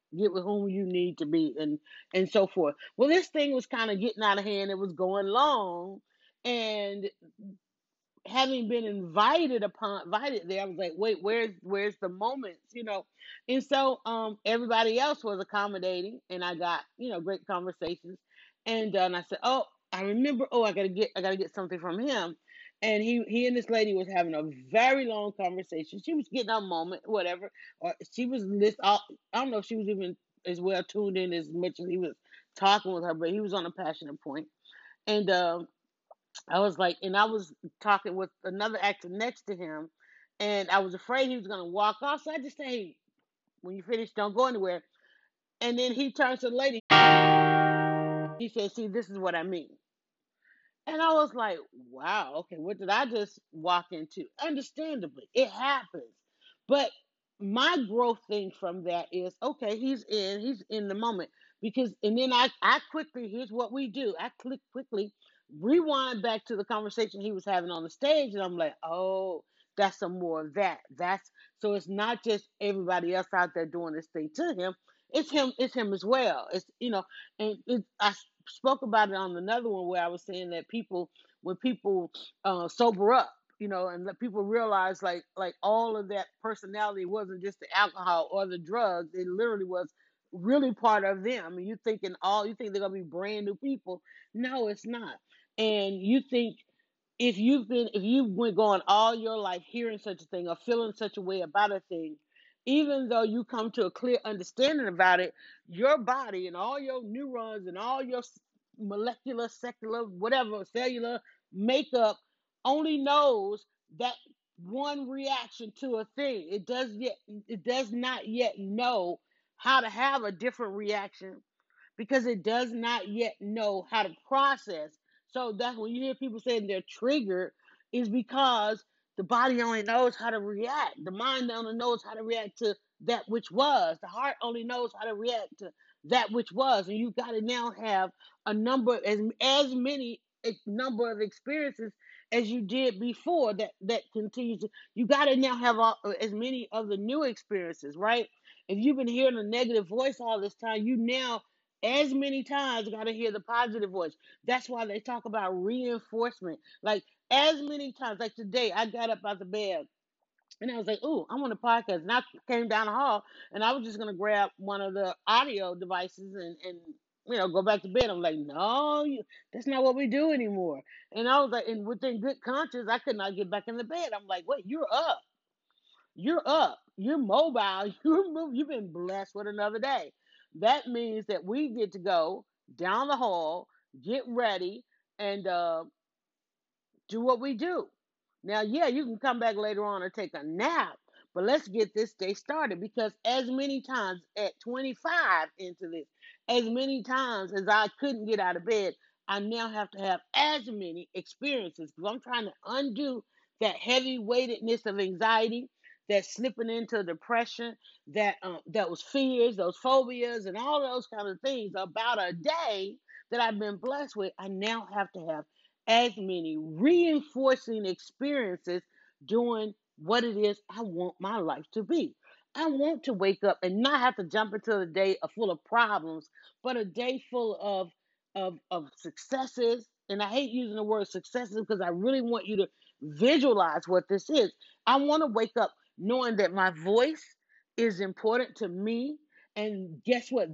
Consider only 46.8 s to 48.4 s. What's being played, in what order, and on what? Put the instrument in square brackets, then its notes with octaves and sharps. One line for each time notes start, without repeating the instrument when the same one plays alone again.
[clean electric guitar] D#3 F#4 G4 A#4